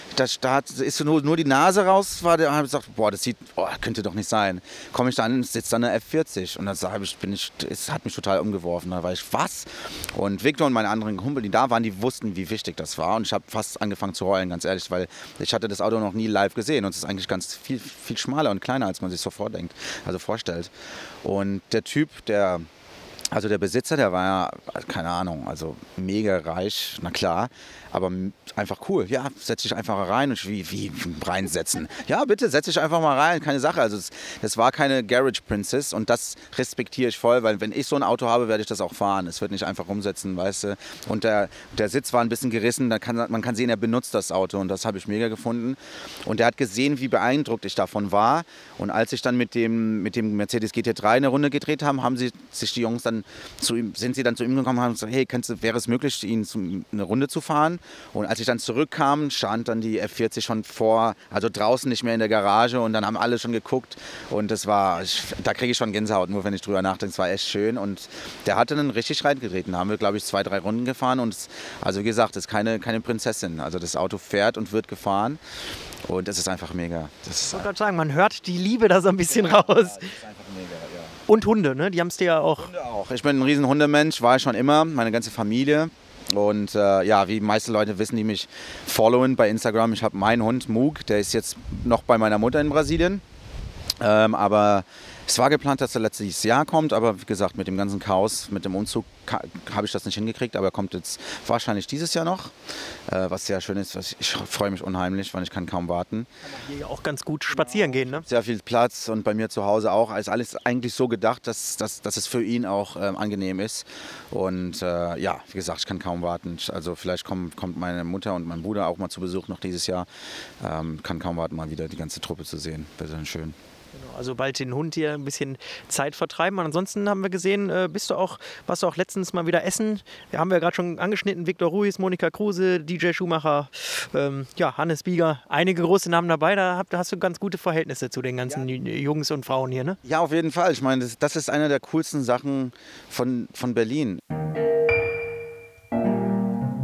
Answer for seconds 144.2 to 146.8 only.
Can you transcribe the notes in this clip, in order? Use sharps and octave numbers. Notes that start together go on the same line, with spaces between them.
D#3 A#3
A#4 E5
D7
A#2 E5
G3 A#3
C3